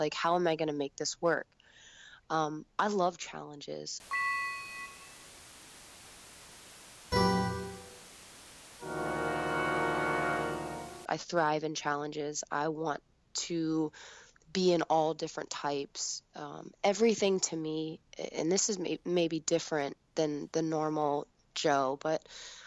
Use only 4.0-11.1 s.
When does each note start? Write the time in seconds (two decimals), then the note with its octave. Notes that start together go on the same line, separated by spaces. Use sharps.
4.11 C#6 B6 E7
7.12 F2 A#2 F#3 G4 B4
8.82 D2 A#2 D#3 F3 F#4 A#4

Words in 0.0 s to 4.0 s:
Like, how am I going to make this work? Um, I love challenges.